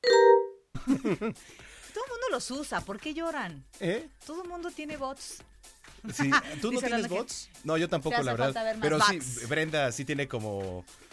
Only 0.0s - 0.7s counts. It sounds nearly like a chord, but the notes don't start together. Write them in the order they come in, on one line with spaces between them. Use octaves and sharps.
B4 A#4 G4 A#5